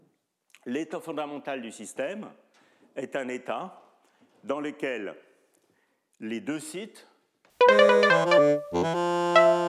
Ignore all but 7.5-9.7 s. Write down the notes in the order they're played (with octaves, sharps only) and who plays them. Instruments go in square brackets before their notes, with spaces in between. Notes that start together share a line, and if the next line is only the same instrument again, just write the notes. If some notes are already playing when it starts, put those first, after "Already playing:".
[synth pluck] B4
[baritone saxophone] G#3 [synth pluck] C5
[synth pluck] D5
B4
D5
[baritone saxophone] E3 [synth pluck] C5
[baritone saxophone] F3
[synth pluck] D5
[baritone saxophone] D3
F2
E3
F3
[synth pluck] E5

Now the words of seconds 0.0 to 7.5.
l'état fondamental du système est un état dans lequel les deux sites